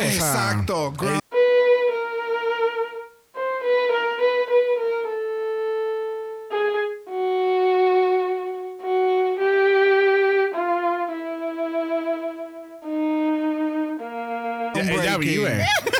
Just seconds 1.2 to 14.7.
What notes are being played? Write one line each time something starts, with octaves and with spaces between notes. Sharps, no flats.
B4
A#4
C5
B4
A#4
B4
B4
A#4
A4
G#4
F#4
F#4
G4
F4
E4
D#4
A#3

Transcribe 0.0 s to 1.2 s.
o sea, Exacto,